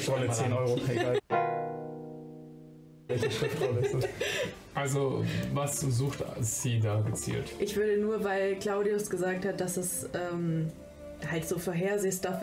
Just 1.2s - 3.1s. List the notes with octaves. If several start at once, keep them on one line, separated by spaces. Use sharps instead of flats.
B2 D#3 F4 B4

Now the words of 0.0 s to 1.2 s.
Rolle 10 Euro, egal